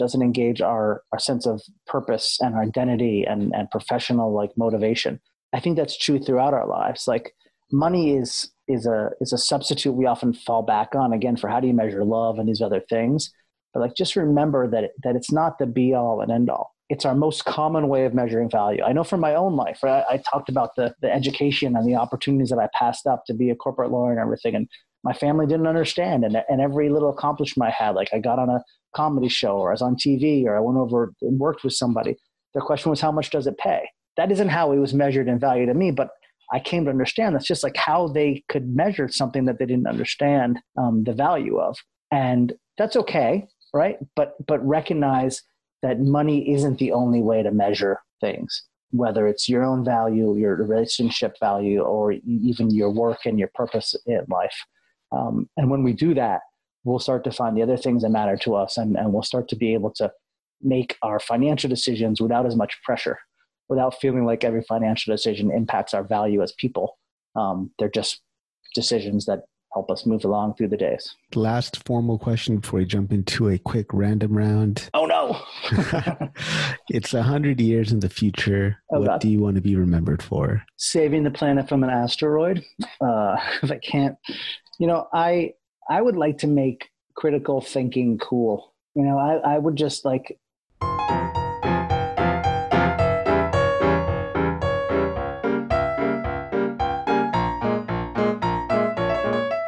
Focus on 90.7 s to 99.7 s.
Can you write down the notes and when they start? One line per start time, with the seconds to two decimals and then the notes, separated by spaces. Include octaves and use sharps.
90.81 F1 C6
90.99 G#5
91.08 E2 C3 F3 A#5
91.35 F1 A#5
91.63 E2 C3 F3 G#5
91.89 F1 G5
92.17 E2 C3 F3 F5
92.44 F1 G5
92.71 E2 C3 F3 F5
92.99 F1 E5
93.26 E2 C#3 E3 G3 E5
93.53 F1 C#5
93.80 E2 C#3 E3 G3
94.07 F1
94.35 E2 C#3 E3 G3
94.62 F1 C#5
94.89 E2 C#3 E3 G3
95.16 C#2
95.43 C#3 G3 A#3
95.70 C#2 E5
95.98 C#3 G3 A#3
96.24 C#2
96.52 C#3 G3 A#3
96.79 C#2 G5
97.07 C#3 G3 A#3 G#5
97.33 A#1 A#5
97.61 A#2 G#3
97.88 A#1
98.15 A#2 G#3
98.42 A#1 A#5
98.69 A#2 G#3 E5
98.97 A#1 C#5
99.09 E5
99.14 C#5
99.24 A#2 G#3
99.33 C#5
99.51 E5